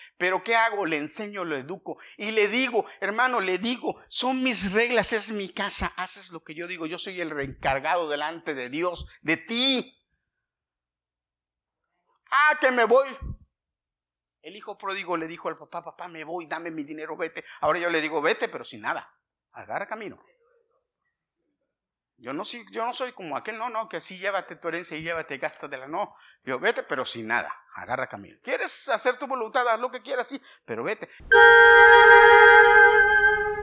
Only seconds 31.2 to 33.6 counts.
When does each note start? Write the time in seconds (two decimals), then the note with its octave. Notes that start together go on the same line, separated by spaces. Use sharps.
31.32 G#4 A#4 G6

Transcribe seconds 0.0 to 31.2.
Pero ¿qué hago? Le enseño, lo educo y le digo, hermano, le digo, son mis reglas, es mi casa, haces lo que yo digo, yo soy el reencargado delante de Dios, de ti. Ah, que me voy. El hijo pródigo le dijo al papá, papá, me voy, dame mi dinero, vete. Ahora yo le digo, vete, pero sin nada. Agarra camino. Yo no, soy, yo no soy como aquel, no, no, que sí llévate tu herencia y llévate, de la no. Yo vete, pero sin nada, agarra camino. ¿Quieres hacer tu voluntad? Haz lo que quieras, sí, pero vete.